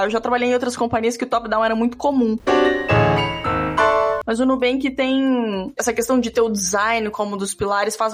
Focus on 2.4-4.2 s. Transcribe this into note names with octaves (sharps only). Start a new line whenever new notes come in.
C4 D4 F#4 G4 C#5
A#6
A1 D2 G#4 C#5 D#5 E7
B5 C#7 F7
G#1 D#2 E6
A4 D5 E5 C6 C#6 F#6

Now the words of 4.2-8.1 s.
Mas o Nubank tem essa questão de ter o design como um dos pilares faz